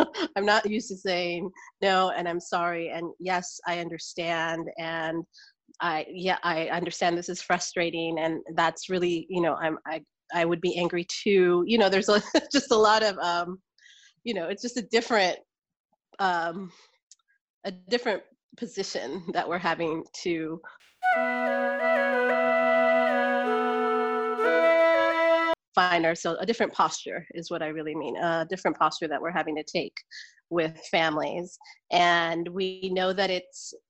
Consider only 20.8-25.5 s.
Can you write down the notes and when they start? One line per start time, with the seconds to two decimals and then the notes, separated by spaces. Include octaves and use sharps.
21.03 F#5
21.13 B3 E5
21.47 C#5
21.80 B3 E5
21.96 C#5
22.13 B4
22.30 E5
23.13 C#5
23.45 A4
24.37 A4
24.45 E4 B4
24.61 E5
24.78 E5
24.95 C#5
25.11 E5